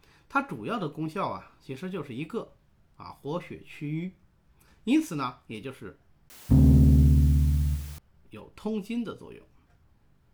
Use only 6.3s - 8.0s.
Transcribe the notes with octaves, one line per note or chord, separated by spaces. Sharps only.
D2 C3